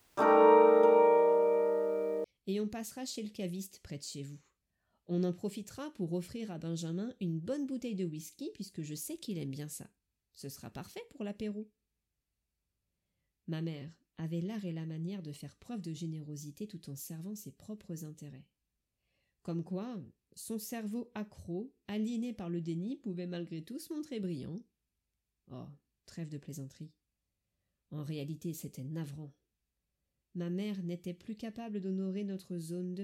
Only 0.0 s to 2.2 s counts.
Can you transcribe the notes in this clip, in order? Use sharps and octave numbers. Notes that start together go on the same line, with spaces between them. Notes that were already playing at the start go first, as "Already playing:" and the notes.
G3 A3 D#4 A#4
A#4